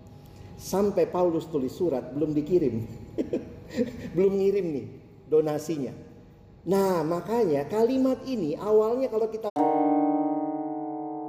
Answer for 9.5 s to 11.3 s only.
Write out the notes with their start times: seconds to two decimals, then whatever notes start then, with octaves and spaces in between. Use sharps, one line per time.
9.56 D3 D#3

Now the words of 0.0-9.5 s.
Sampai Paulus tulis surat belum dikirim. belum ngirim nih donasinya. Nah, makanya kalimat ini awalnya kalau kita